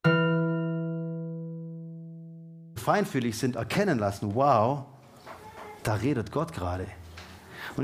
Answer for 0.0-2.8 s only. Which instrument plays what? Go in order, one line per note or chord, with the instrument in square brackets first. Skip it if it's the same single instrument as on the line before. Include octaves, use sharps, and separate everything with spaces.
[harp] E3 F6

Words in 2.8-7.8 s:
feinfühlig sind, erkennen lassen, wow, da redet Gott gerade. Und